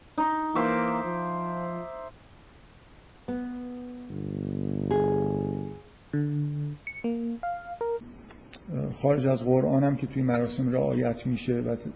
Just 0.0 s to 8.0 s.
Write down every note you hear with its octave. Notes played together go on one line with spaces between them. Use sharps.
D#4
E3 A#3 C5 E5 D6
F3
B3
G1
G#4
D3
C#7
A#3
F5
A#4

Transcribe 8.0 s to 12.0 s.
خارج از قرآن هم که توی مراسم رعایت میشه و